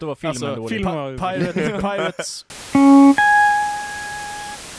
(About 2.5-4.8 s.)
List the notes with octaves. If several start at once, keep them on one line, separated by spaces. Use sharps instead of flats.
C#4
G#5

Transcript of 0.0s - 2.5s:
då var filmen Alltså, dålig. film- Pa- Pirate, Pirates,